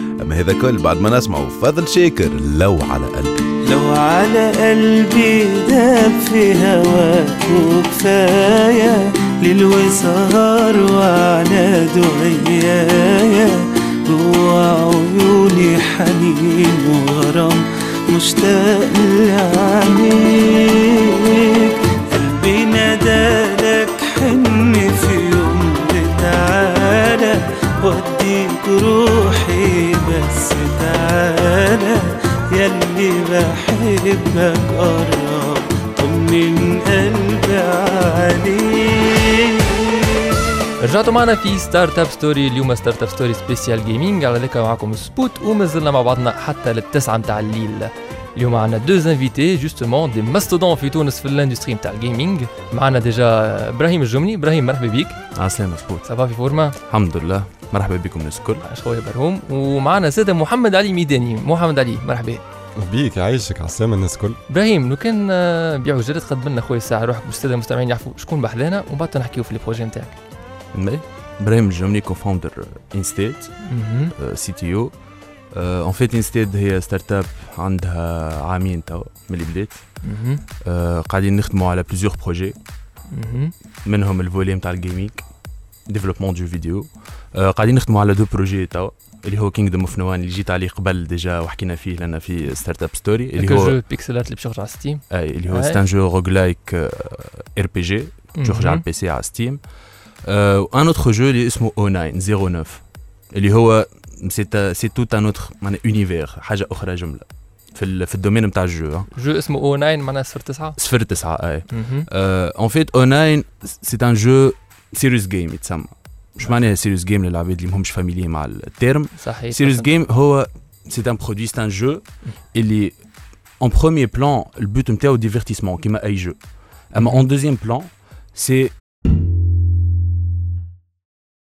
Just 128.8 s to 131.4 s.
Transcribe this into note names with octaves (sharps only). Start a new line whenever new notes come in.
F2 D#4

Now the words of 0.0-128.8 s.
أما هذا كل بعد ما نسمعوا فضل شاكر لو على قلبي. لو على قلبي داب في هواك وكفاية ليل وسهر وعلى دعيايا. جوا عيوني حنين وغرام مشتاق لعينيك قلبي نادالك حن في يوم تعالى وديك روحي بس تعالى. ياللي بحبك قرب طمن قلبي عليك. رجعتوا معنا في Startup Story اليوم Startup Story spécial gaming على ذكر معكم سبوت ومازلنا مع بعضنا حتى للتسعة متاع الليل. اليوم معنا deux invités justement des mastodontes في تونس في ال industrie متاع ال gaming معنا déjà إبراهيم الجمني إبراهيم مرحبا بك عسلامة سبوت ça va في فورما الحمد لله. مرحبا بكم الناس الكل. خويا برهوم ومعنا سيدة محمد علي ميداني محمد علي مرحبا. بيك يعيشك على السلامة الناس الكل. إبراهيم لو كان بيعوا جرد قدم لنا خويا ساعه روحك باش السادة المستمعين يعرفوا شكون بحذانا ومن بعد نحكيو في les projets نتاعك الجمني co-founder Instead مهم. CTO en fait Instead هي startup عندها عامين توا من اللي بدات مهم. آه، قاعدين نخدموا على plusieurs projets مهم. منهم ال volet نتاع ال gaming développement de vidéo قاعدين نخدموا على deux projets توا اللي هو Kingdom of نوان اللي جيت عليه قبل déjà وحكينا فيه لنا في Startup Story اللي هو jeu pixel art اللي باش يخرج على Steam أي اللي هو. c'est un jeu roguelike RPG تخرج على ال PC على Steam un autre jeu اللي اسمه أو 9 09 اللي هو c'est c'est tout un autre معناها univers حاجة أخرى جمله في ال في ال domaine نتاع ال jeu jeu اسمه أو 9 معناها صفر تسعة صفر تسعة اي مهم. en fait أو 9 c'est un jeu serious game يتسمى مش معناها serious game للعباد اللي ماهمش familiers مع ال terme صحيح serious صحيح. game هو c'est un produit c'est un jeu اللي en premier plan ال but نتاعو divertissement كيما اي jeu اما en deuxième plan c'est